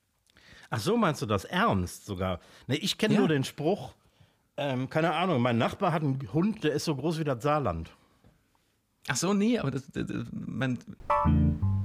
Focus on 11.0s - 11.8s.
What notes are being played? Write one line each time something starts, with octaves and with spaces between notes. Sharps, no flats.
D5 A5 B5 C#6 D6 E6
E2 C#3 E3 A3 D4
G2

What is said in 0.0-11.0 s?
Ach so, meinst du das ernst sogar? Ne, ich kenne Ja. nur den Spruch, ähm, keine Ahnung, mein Nachbar hat einen Hund, der ist so groß wie das Saarland. Ach so, nee, aber das, das, man